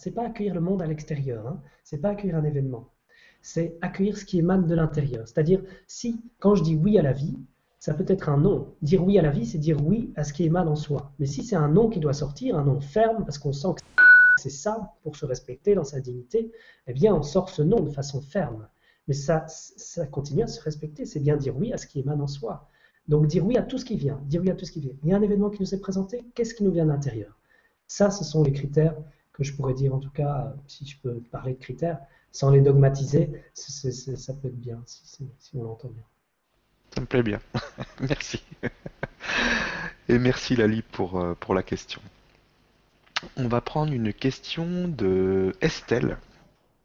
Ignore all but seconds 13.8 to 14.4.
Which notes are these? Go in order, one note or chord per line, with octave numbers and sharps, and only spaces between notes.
F#6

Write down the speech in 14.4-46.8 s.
c'est ça pour se respecter dans sa dignité, eh bien, on sort ce non de façon ferme. Mais ça, ça continue à se respecter. C'est bien dire oui à ce qui émane en soi. Donc, dire oui à tout ce qui vient. Dire oui à tout ce qui vient. Il y a un événement qui nous est présenté. Qu'est-ce qui nous vient de l'intérieur? Ça, ce sont les critères que je pourrais dire, en tout cas, si je peux parler de critères, sans les dogmatiser, ça peut être bien, si, on l'entend bien. Ça me plaît bien. merci. Et merci Lali pour, euh, pour la question. On va prendre une question de Estelle